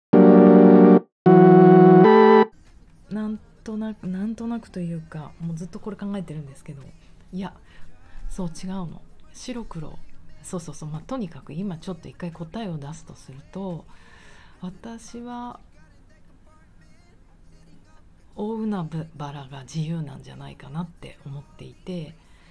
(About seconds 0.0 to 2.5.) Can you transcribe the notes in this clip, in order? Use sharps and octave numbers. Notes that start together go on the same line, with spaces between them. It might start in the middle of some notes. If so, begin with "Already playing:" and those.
F#3 G3 A#3 D4
E3 F#3 F#4
A3 G4 A4 B5